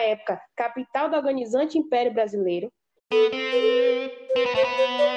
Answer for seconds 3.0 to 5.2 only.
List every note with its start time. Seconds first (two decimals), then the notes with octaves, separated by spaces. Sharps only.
3.12 B3 A4
3.32 C4
3.52 B4
3.62 A4
3.69 B4
4.29 C5
4.36 C4 B4
4.46 B3
4.55 A3 C5
4.64 B3
4.77 C5
4.99 D5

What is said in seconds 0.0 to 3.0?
época capital do agonizante Império Brasileiro,